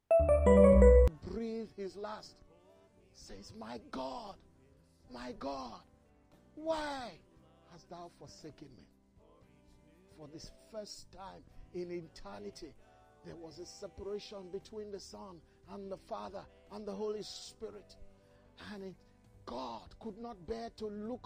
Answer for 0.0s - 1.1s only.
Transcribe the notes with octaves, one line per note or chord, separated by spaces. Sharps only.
E5
D2
D5
G3 B4
D5
C#5
B1
B4